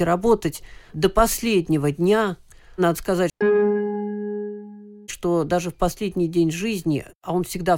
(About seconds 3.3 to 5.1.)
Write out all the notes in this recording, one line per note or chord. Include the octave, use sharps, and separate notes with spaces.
G#3 G#4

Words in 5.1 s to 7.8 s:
что даже в последний день жизни, а он всегда